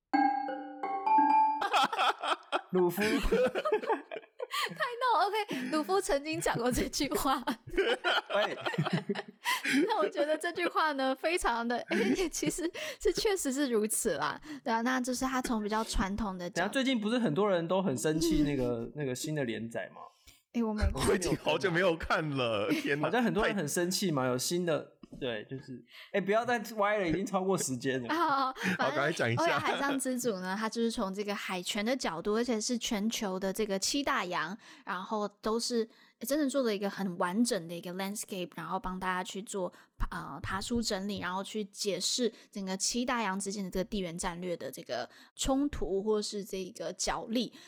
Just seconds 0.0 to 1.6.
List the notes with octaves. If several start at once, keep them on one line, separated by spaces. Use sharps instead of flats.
D4 G5
C5
G4 G5
A5
D4
A5